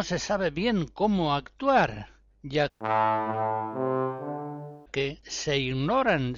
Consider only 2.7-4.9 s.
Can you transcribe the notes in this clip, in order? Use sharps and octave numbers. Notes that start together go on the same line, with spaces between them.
A2
A2
C3
D3